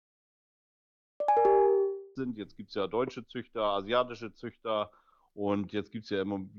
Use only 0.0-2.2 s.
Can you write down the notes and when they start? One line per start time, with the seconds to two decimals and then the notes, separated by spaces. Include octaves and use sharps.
1.20 D5
1.28 G#5
1.37 A#4
1.45 G4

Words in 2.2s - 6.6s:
sind. Jetzt gibt es ja deutsche Züchter, asiatische Züchter Und jetzt gibt es ja